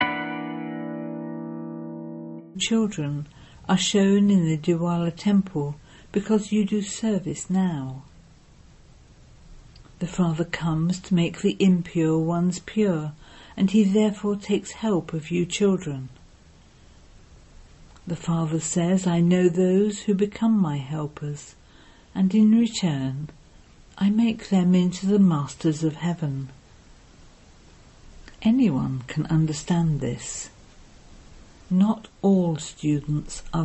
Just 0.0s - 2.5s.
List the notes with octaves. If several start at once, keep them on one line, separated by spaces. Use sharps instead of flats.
E3 A#3 D4 F#5 B5